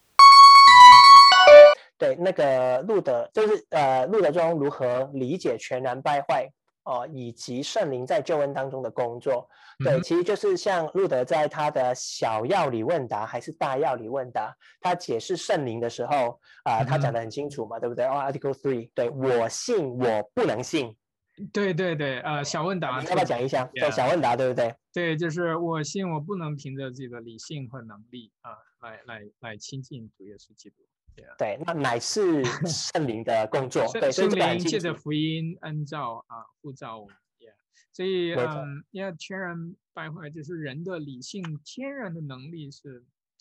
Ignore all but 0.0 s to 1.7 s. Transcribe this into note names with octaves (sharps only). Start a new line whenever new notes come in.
C#6
C#6
C#6
C#6
B5
B5
C#6
C#6
C#6
F#5
D5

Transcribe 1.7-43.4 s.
对，那个路德就是呃，路德中如何理解全然败坏哦，以及圣灵在救恩当中的工作？对，其实就是像路德在他的小要理问答还是大要理问答，他解释圣灵的时候啊，他讲的很清楚嘛，对不对？哦，Article Three，对我信，我不能信。对对对，呃，小问答，要不要讲一下？对，小问答，对不对？对，就是我信，我不能凭着自己的理性和能力啊，来来来亲近主耶稣基督。对，那乃是圣灵的工作。对，圣灵借着福音按照啊护照我们。所以嗯，要全然败坏，就是人的理性天然的能力是，